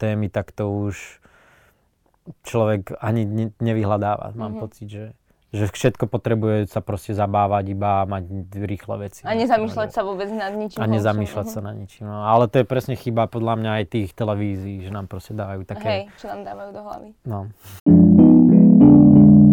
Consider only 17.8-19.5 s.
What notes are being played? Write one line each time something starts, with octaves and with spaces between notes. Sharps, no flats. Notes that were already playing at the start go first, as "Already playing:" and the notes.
F#2 F3 G#3 D4
F3 B3 D#4
F3 G#3 B3
F2 D3 G#3 B3 D4
F2 D3 G#3 D4